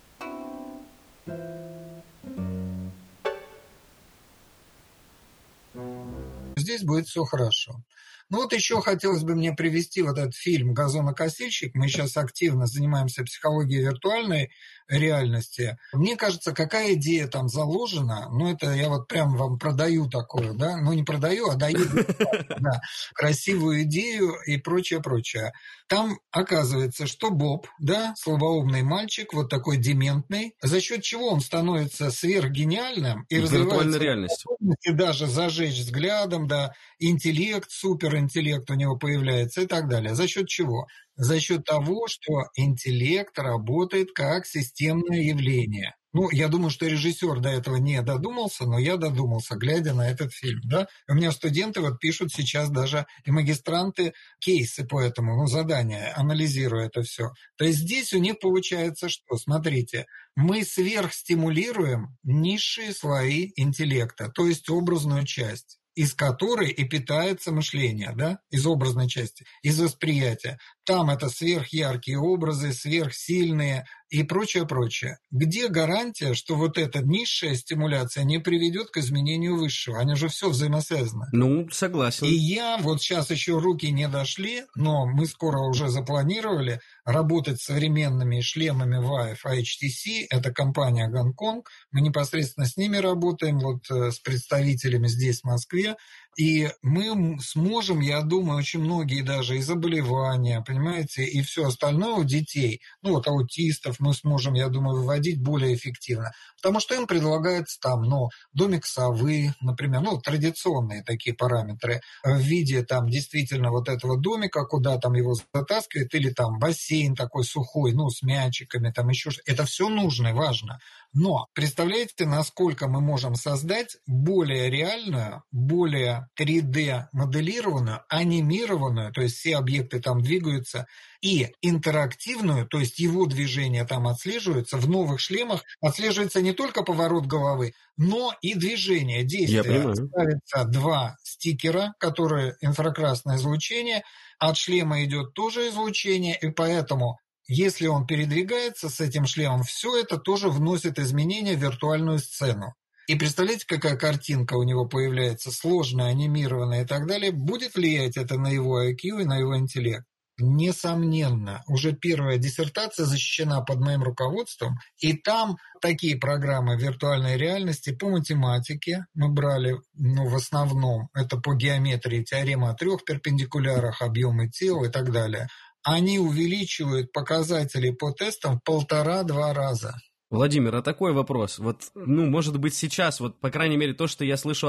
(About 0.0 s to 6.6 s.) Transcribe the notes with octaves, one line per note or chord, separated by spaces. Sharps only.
B3 C4 D4 E4 F#4
E3 F4 C5 E5
C4 C#4
F#2 A#4 D5
G4 A4 C#5 D5 A5 F#6
B2
C2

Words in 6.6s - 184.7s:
здесь будет все хорошо. Ну вот еще хотелось бы мне привести вот этот фильм «Газонокосильщик». Мы сейчас активно занимаемся психологией виртуальной реальности. Мне кажется, какая идея там заложена, ну это я вот прям вам продаю такую, да, ну не продаю, а даю да, красивую идею и прочее, прочее. Там оказывается, что Боб, да, слабоумный мальчик, вот такой дементный, за счет чего он становится сверхгениальным и развивается реальность. И даже зажечь взглядом, да, интеллект, суперинтеллект у него появляется и так далее. За счет чего? За счет того, что интеллект работает как системное явление. Ну, я думаю, что режиссер до этого не додумался, но я додумался, глядя на этот фильм. Да? У меня студенты вот пишут сейчас даже и магистранты кейсы по этому, ну, задания, анализируя это все. То есть здесь у них получается что? Смотрите, мы сверхстимулируем низшие слои интеллекта, то есть образную часть из которой и питается мышление, да, из образной части, из восприятия. Там это сверхяркие образы, сверхсильные и прочее, прочее. Где гарантия, что вот эта низшая стимуляция не приведет к изменению высшего? Они же все взаимосвязаны. Ну, согласен. И я, вот сейчас еще руки не дошли, но мы скоро уже запланировали работать с современными шлемами Vive HTC, это компания Гонконг, мы непосредственно с ними работаем, вот э, с представителями здесь, в Москве, и мы сможем, я думаю, очень многие даже и заболевания, понимаете, и все остальное у детей, ну вот аутистов мы сможем, я думаю, выводить более эффективно. Потому что им предлагается там, ну, домик совы, например, ну, традиционные такие параметры в виде там действительно вот этого домика, куда там его затаскивают, или там бассейн такой сухой, ну, с мячиками, там еще что-то. Это все нужно и важно. Но представляете, насколько мы можем создать более реальную, более 3D-моделированную, анимированную, то есть все объекты там двигаются, и интерактивную, то есть его движение там отслеживается, в новых шлемах отслеживается не только поворот головы, но и движение, действие. Ставится два стикера, которые инфракрасное излучение, от шлема идет тоже излучение, и поэтому если он передвигается с этим шлемом, все это тоже вносит изменения в виртуальную сцену. И представляете, какая картинка у него появляется, сложная, анимированная и так далее. Будет влиять это на его IQ и на его интеллект? Несомненно, уже первая диссертация защищена под моим руководством, и там такие программы виртуальной реальности по математике мы брали, ну, в основном, это по геометрии, теорема о трех перпендикулярах, объемы тел и так далее они увеличивают показатели по тестам в полтора-два раза. Владимир, а такой вопрос. Вот, ну, может быть, сейчас, вот, по крайней мере, то, что я слышу